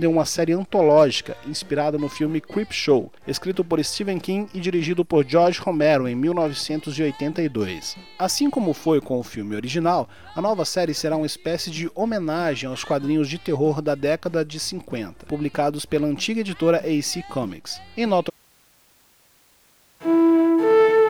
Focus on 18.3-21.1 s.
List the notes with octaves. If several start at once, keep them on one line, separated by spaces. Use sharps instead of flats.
E4
A4